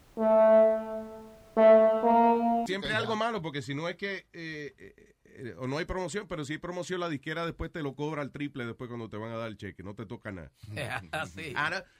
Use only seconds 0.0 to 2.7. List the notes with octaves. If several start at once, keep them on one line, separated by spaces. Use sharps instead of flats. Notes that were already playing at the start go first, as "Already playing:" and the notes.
A3
A3
A#3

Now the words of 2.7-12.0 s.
siempre algo malo, porque si no es que, eh, eh, o no hay promoción, pero si hay promoción, la disquera después te lo cobra al triple después cuando te van a dar el cheque, no te toca nada. Así. Ahora,